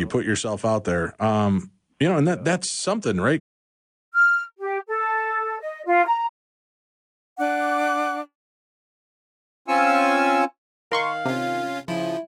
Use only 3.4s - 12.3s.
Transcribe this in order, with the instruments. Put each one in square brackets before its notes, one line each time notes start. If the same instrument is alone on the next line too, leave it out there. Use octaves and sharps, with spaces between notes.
[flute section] F6
G4
A4
D#5
F4
A#5
D4 F#5 D6 F#6
[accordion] C4 C#4 F4 G#5 C#6 E6
[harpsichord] D#3 [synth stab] A#4 C6 C#6 [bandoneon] F5
[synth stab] C3 [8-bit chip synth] C#4 F4
[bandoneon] C#3 [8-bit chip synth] F3 [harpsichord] E4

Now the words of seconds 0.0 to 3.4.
You put yourself out there. Um, you know, and that that's something, right?